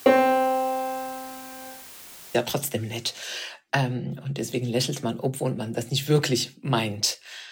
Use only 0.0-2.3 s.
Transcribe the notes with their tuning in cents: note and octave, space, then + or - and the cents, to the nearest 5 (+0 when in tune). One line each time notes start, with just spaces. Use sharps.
C4 -5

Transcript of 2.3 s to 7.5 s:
ja trotzdem nett. Ähm, und deswegen lächelt man, obwohl man das nicht wirklich meint.